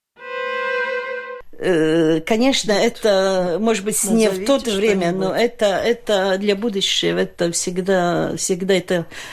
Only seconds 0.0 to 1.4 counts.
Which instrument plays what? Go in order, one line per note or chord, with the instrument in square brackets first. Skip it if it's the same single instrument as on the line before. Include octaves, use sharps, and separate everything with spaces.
[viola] B4 C5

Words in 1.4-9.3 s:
Э, конечно, это, может быть, Назовите не в то время, но это, это для будущего, это всегда, всегда это